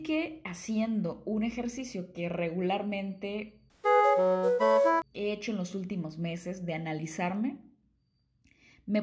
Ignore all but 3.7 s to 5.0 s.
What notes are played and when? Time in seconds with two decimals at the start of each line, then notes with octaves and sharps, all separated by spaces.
3.85 G#4 B4
4.04 C#5
4.17 F#3
4.43 B4
4.60 A3 C#5 B5
4.85 E4